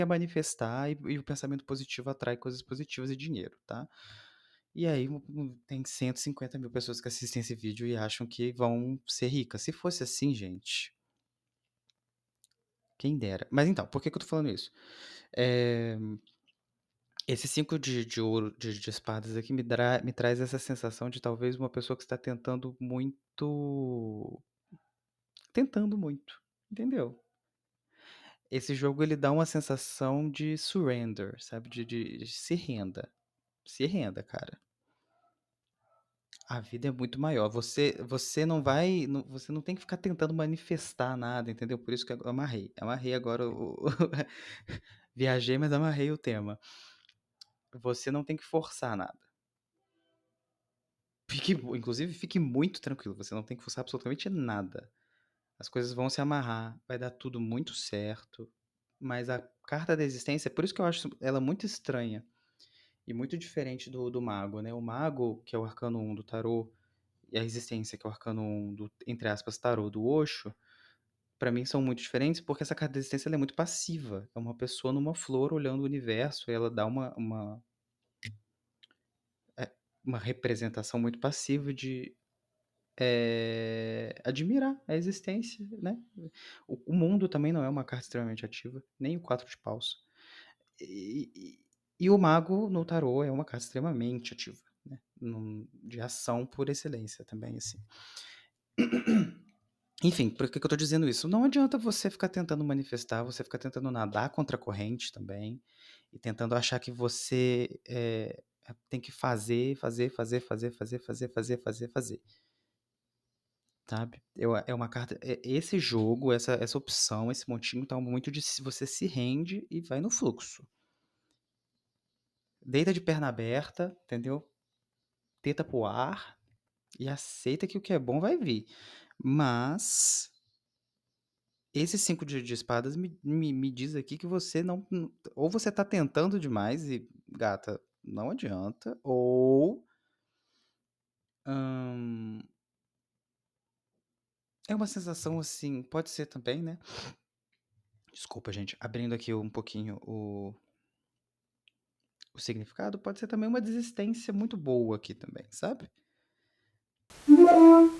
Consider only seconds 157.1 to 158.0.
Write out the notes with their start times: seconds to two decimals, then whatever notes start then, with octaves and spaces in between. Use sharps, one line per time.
157.28 D4
157.37 F4
157.45 F5
157.54 E4